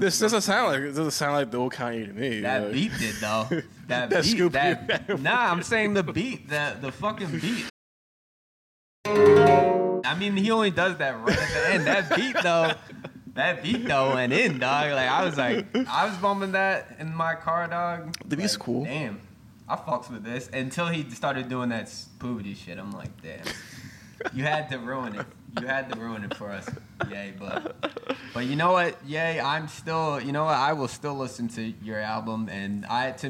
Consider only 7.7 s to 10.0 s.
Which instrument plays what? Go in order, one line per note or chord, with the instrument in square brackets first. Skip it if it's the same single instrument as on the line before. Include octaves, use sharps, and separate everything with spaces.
[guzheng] G#3
G2
D#3
A#3
F#3